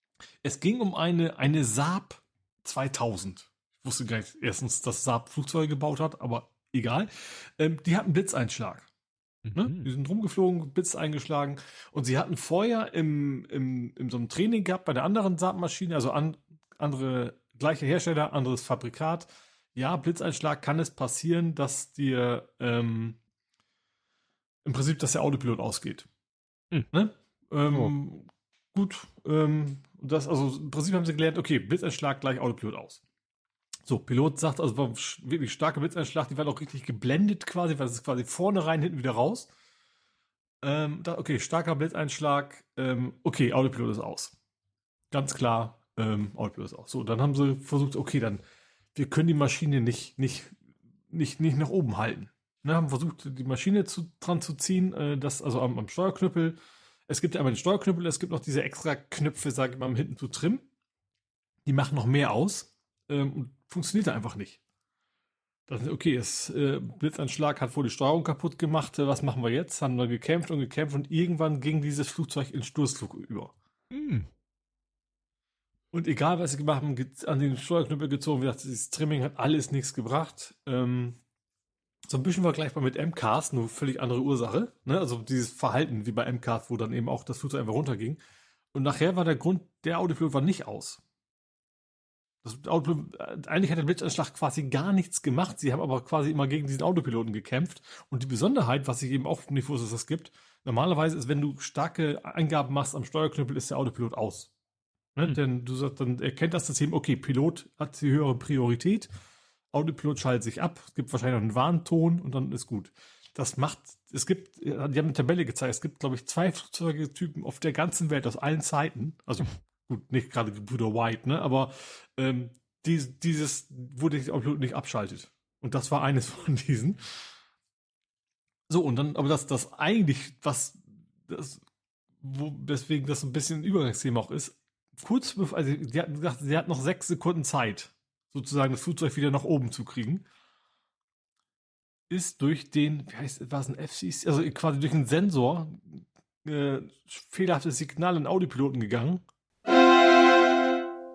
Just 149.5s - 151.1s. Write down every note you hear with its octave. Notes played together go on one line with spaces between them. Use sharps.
C4 F4 C5 E5 F#5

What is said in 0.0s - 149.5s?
es ging um eine, eine Saab 2000. Ich wusste gar nicht erstens, dass Saab Flugzeuge gebaut hat, aber egal. Ähm, die hatten Blitzeinschlag. Ne? Mhm. Die sind rumgeflogen, Blitz eingeschlagen. Und sie hatten vorher im, im, in so einem Training gehabt bei der anderen Saab-Maschine, also an, andere, gleiche Hersteller, anderes Fabrikat. Ja, Blitzeinschlag kann es passieren, dass dir ähm, im Prinzip, dass der Autopilot ausgeht. Mhm. Ne? Ähm, oh. Gut, ähm, das, also im Prinzip haben sie gelernt, okay, Blitzeinschlag gleich Autopilot aus. So, Pilot sagt, also war wirklich starker Blitzeinschlag, die waren auch richtig geblendet quasi, weil es ist quasi vorne rein, hinten wieder raus. Ähm, da, okay, starker Blitzeinschlag, ähm, okay, Autopilot ist aus. Ganz klar, ähm, Autopilot ist aus. So, dann haben sie versucht, okay, dann, wir können die Maschine nicht, nicht, nicht, nicht nach oben halten. Ne, haben versucht, die Maschine zu, dran zu ziehen, äh, das, also am, am Steuerknüppel. Es gibt ja einmal den Steuerknüppel, es gibt noch diese extra Knöpfe, sag ich mal, hinten zu trimmen. Die machen noch mehr aus. Ähm, und funktionierte einfach nicht. Das, okay, es äh, Blitzanschlag hat wohl die Steuerung kaputt gemacht. Äh, was machen wir jetzt? Haben wir gekämpft und gekämpft und irgendwann ging dieses Flugzeug in Sturzflug über. Mm. Und egal, was sie gemacht haben, an den Steuerknüppel gezogen, wie gesagt, dieses Trimming hat alles nichts gebracht. Ähm, so ein bisschen vergleichbar mit MCAS, nur völlig andere Ursache. Ne? Also dieses Verhalten wie bei MCAS, wo dann eben auch das Flugzeug einfach runterging. Und nachher war der Grund, der Autopilot war nicht aus. Das Auto, eigentlich hat der Blitzanschlag quasi gar nichts gemacht. Sie haben aber quasi immer gegen diesen Autopiloten gekämpft. Und die Besonderheit, was ich eben auch nicht wusste, dass es gibt, normalerweise ist, wenn du starke Eingaben machst am Steuerknüppel, ist der Autopilot aus. Ne? Hm. Denn du sagst, dann erkennt das System, okay, Pilot hat die höhere Priorität, Autopilot schaltet sich ab, es gibt wahrscheinlich noch einen Warnton und dann ist gut. Das macht, es gibt, die haben eine Tabelle gezeigt, es gibt, glaube ich, zwei Flugzeugetypen auf der ganzen Welt aus allen Zeiten. Also gut, nicht gerade Bruder White, ne? Aber ähm, die, dieses, wo der Autopilot nicht abschaltet. Und das war eines von diesen. So, und dann, aber das, das eigentlich, was, das, wo, deswegen das ein bisschen ein Übergangsthema auch ist, kurz bevor, also, die hatten gesagt, sie hat noch sechs Sekunden Zeit, sozusagen das Flugzeug wieder nach oben zu kriegen ist durch den, wie heißt, war es ein FCC, also quasi durch einen Sensor äh, fehlerhaftes Signal in Autopiloten gegangen